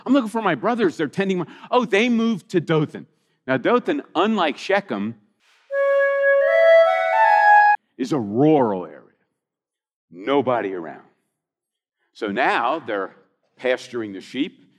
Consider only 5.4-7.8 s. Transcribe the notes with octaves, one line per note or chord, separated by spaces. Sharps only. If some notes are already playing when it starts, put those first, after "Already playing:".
C#5
D#5
E5
F#5
A5
G#5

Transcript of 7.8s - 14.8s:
is a rural area. Nobody around. So now they're pasturing the sheep